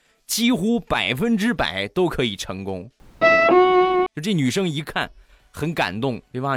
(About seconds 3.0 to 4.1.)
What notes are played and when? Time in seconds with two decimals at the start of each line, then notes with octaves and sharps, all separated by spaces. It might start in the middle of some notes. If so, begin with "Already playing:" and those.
3.23 E5
3.52 F#4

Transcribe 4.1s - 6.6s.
就这女生一看。很感动，对吧？